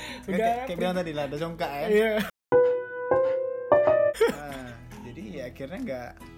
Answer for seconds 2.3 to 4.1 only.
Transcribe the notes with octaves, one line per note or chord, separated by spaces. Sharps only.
B4
C5
D5
D#5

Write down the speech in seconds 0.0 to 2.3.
Udah, kayak, kayak bilang tadi lah ada congkak kan iya.